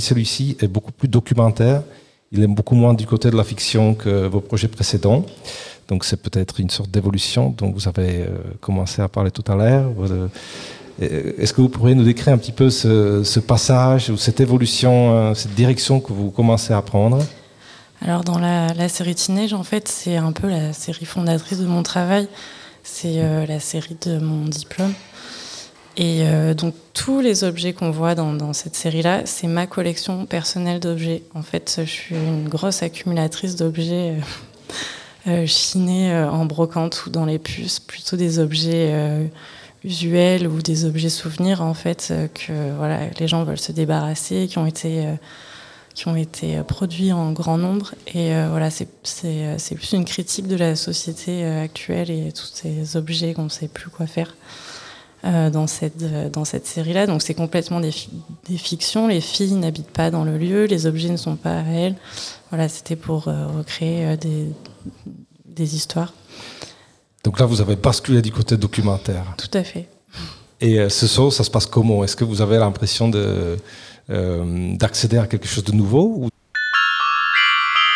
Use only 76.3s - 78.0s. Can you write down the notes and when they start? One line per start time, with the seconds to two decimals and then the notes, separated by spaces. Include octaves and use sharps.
76.55 F#6 A6
76.73 C#6 E6 F6 G#6 A6 F7
77.00 C#6 D6
77.33 G6 A6 B6 C7 D7 F#7
77.75 D#6 E6 D7 F7 G7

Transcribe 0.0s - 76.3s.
celui-ci est beaucoup plus documentaire. Il est beaucoup moins du côté de la fiction que vos projets précédents. Donc c'est peut-être une sorte d'évolution dont vous avez commencé à parler tout à l'heure. Est-ce que vous pourriez nous décrire un petit peu ce passage ou cette évolution, cette direction que vous commencez à prendre? Alors dans la, série Teenage, en fait, c'est un peu la série fondatrice de mon travail. C'est euh, la série de mon diplôme. Et euh, donc tous les objets qu'on voit dans, cette série-là, c'est ma collection personnelle d'objets. En fait, je suis une grosse accumulatrice d'objets euh, chinés en brocante ou dans les puces, plutôt des objets usuels ou des objets souvenirs en fait que voilà les gens veulent se débarrasser, qui ont été qui ont été euh, produits en grand nombre. Et euh, voilà, euh, c'est plus une critique de la société actuelle et tous ces objets qu'on ne sait plus quoi faire dans cette, dans cette série-là. Donc c'est complètement des, des, fictions. Les filles n'habitent pas dans le lieu, les objets ne sont pas réels. Voilà, c'était pour recréer des, des histoires. Donc là, vous avez basculé du côté documentaire. Tout à fait. Et ce soir, ça se passe comment? Est-ce que vous avez l'impression de euh, d'accéder à quelque chose de nouveau ou